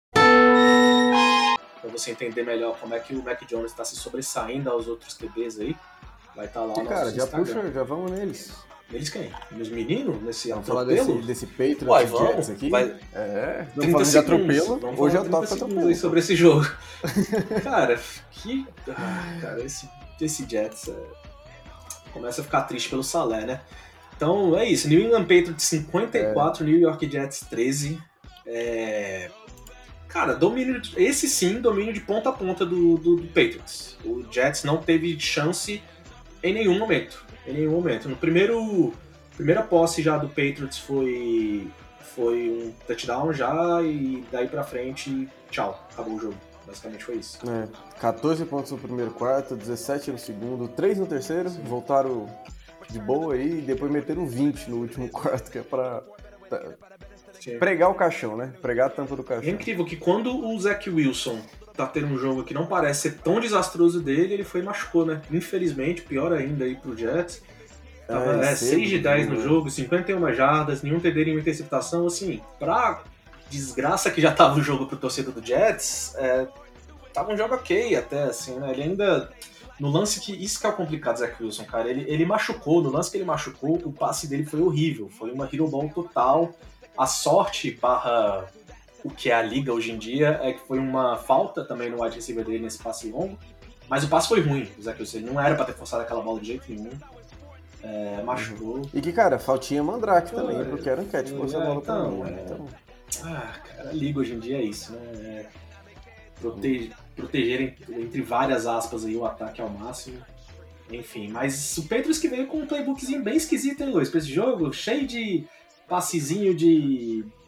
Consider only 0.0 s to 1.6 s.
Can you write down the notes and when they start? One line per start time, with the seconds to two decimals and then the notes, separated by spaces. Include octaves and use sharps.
0.16 B3 A4
0.57 A#6
1.12 G#5 A#5 C6